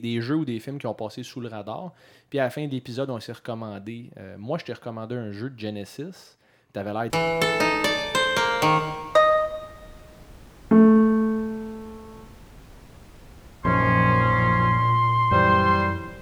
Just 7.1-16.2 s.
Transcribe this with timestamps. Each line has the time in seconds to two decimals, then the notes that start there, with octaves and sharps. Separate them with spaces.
7.13 E3
7.41 A4
7.60 D#4
7.84 D5
8.15 C5
8.36 A#3
8.62 D#3
9.15 D#5
10.71 A3
13.65 A#1 F#2 A#2 D#3 F3 C#4 C6
15.31 F#2 E3 G3 C5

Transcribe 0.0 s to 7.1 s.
des jeux ou des films qui ont passé sous le radar. Puis à la fin de l'épisode, on s'est recommandé. euh, moi, je t'ai recommandé un jeu de Genesis. T'avais l'air